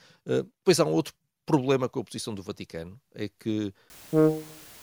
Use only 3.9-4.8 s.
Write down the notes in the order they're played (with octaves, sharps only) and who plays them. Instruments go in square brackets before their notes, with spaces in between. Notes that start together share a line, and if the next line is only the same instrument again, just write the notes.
[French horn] D#3